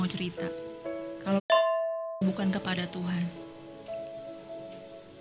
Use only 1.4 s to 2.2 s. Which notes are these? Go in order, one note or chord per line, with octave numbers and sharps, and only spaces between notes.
E5 C6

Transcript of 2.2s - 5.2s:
bukan kepada Tuhan.